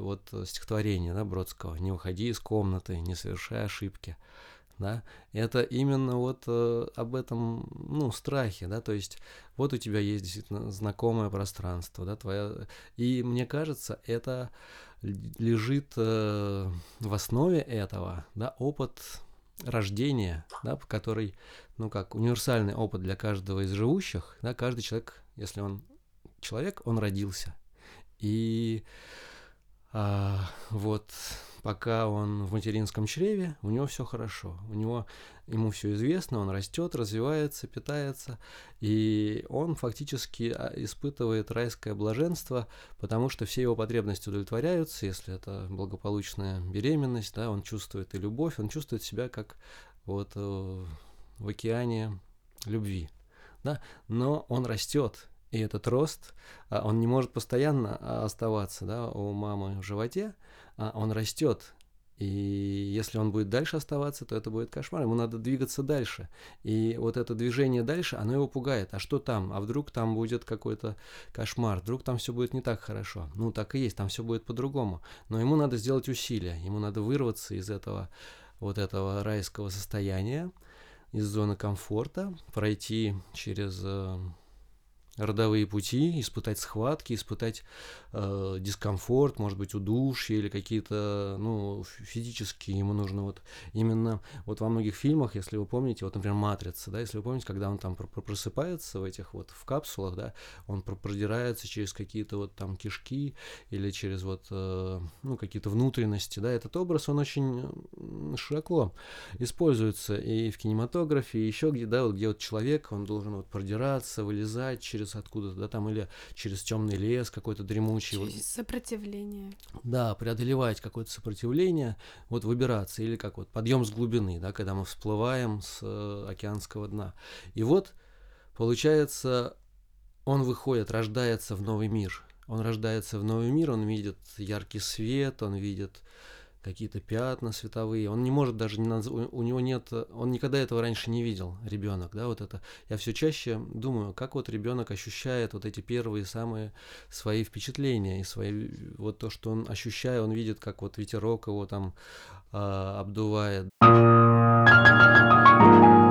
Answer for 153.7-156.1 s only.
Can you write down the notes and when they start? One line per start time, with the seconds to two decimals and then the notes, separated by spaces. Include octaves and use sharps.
153.81 A#2 A#3 D#6
154.67 G#6
154.71 F6
154.85 G#6
155.00 F6
155.15 G#6
155.30 D#6
155.45 C#6
155.59 G#2 F3 A#3 A#5
155.82 G#5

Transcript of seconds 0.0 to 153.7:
вот стихотворения, да, Бродского, не уходи из комнаты, не совершай ошибки, да, это именно вот э, об этом, ну, страхе, да, то есть вот у тебя есть действительно знакомое пространство, да, твоя, и мне кажется, это лежит э, в основе этого, да, опыт рождения, да, который, ну как, универсальный опыт для каждого из живущих, да, каждый человек, если он человек, он родился. И а, вот пока он в материнском чреве, у него все хорошо, у него ему все известно, он растет, развивается, питается, и он фактически а, испытывает райское блаженство, потому что все его потребности удовлетворяются, если это благополучная беременность, да, он чувствует и любовь, он чувствует себя как вот э, в океане любви, да, но он растет, и этот рост, а, он не может постоянно а, оставаться да, у мамы в животе, а он растет. И если он будет дальше оставаться, то это будет кошмар. Ему надо двигаться дальше. И вот это движение дальше, оно его пугает. А что там? А вдруг там будет какой-то кошмар? Вдруг там все будет не так хорошо? Ну, так и есть, там все будет по-другому. Но ему надо сделать усилия. Ему надо вырваться из этого вот этого райского состояния, из зоны комфорта, пройти через э, родовые пути, испытать схватки, испытать э, дискомфорт, может быть, удушье или какие-то, ну, физические ему нужно. Вот именно, вот во многих фильмах, если вы помните, вот, например, «Матрица», да, если вы помните, когда он там просыпается в этих вот, в капсулах, да, он продирается через какие-то вот там кишки или через вот, э, ну, какие-то внутренности, да, этот образ, он очень широко используется и в кинематографе, и еще где, да, вот где вот человек, он должен вот продираться, вылезать через через откуда-то, да, там, или через темный лес какой-то дремучий. Через вот. сопротивление. Да, преодолевать какое-то сопротивление, вот выбираться, или как вот подъем с глубины, да, когда мы всплываем с э, океанского дна. И вот, получается, он выходит, рождается в новый мир. Он рождается в новый мир, он видит яркий свет, он видит какие-то пятна световые. Он не может даже, не наз... у него нет, он никогда этого раньше не видел, ребенок, да, вот это. Я все чаще думаю, как вот ребенок ощущает вот эти первые самые свои впечатления и свои, вот то, что он ощущает, он видит, как вот ветерок его там обдувает,